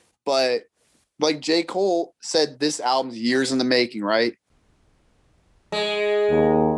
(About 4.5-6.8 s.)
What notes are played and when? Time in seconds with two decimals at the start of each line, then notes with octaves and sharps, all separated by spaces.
5.72 G#3
6.30 D#2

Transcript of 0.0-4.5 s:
But like J. Cole said, this album's years in the making, right?